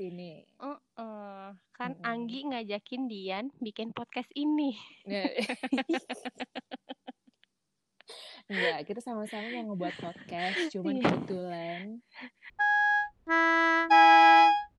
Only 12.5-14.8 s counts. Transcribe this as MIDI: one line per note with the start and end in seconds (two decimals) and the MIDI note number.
12.60 13.02 80
13.29 13.83 64
13.91 14.46 64
13.91 14.60 80